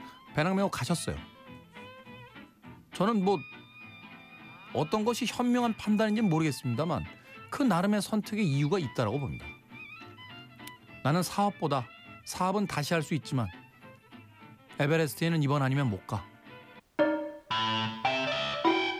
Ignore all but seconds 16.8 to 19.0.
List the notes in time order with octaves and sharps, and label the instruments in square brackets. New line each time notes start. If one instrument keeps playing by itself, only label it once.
[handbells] D#4 C#5 D5
[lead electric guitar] A2
[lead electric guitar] C3 E5 [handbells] G5
[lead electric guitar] D5 E5
[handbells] E4 F#4 [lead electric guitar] F#5 G5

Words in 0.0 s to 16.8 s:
배낭 메고 가셨어요. 저는 뭐 어떤 것이 현명한 판단인지는 모르겠습니다만 그 나름의 선택의 이유가 있다라고 봅니다. 나는 사업보다 사업은 다시 할 수 있지만 에베레스트에는 이번 아니면 못 가.